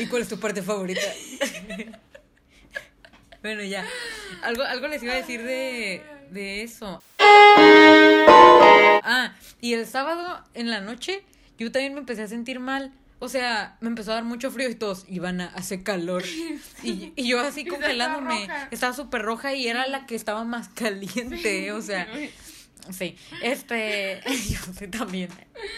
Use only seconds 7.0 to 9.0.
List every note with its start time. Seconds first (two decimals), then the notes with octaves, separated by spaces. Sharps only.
7.20 G#4
7.57 D#4 G#4
8.27 F4 A4 B4 D#5
8.60 G#3 D#5 A#5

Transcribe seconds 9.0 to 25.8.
Ah, y el sábado en la noche yo también me empecé a sentir mal. O sea, me empezó a dar mucho frío y todos, Ivana, hace calor. Y, y yo así congelándome. Estaba súper roja y era la que estaba más caliente. O sea, Sí, este, yo sé también.